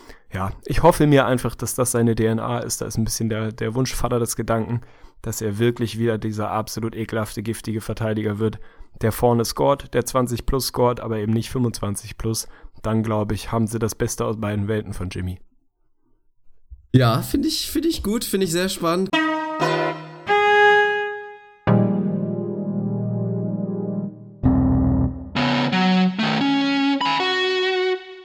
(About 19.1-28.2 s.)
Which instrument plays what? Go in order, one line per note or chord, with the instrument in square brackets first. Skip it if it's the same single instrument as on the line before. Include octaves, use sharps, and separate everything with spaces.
[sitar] D#4
D#2 F4 B4
[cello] G#4
[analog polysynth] A#2 D#3 F3 G3 G#3
[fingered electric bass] E1 C2 C4
[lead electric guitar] C#3 B3
F#3
D#3 A3
C#4
G#5 B5
F#4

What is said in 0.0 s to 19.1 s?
Ja, ich hoffe mir einfach, dass das seine DNA ist. Da ist ein bisschen der, der Wunschvater des Gedanken, dass er wirklich wieder dieser absolut ekelhafte, giftige Verteidiger wird, der vorne scored, der 20 plus scored, aber eben nicht 25 plus dann glaube ich, haben sie das Beste aus beiden Welten von Jimmy. Ja, finde ich, finde ich gut, finde ich sehr spannend.